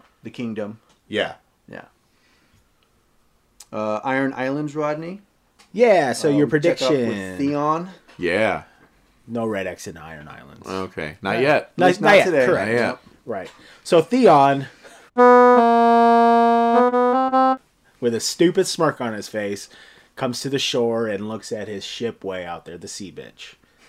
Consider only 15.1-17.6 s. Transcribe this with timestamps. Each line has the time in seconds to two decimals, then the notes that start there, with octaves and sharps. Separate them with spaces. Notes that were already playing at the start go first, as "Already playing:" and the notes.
15.17 B3
15.56 A#3
16.74 B3
16.92 B3
17.12 C4
17.32 C4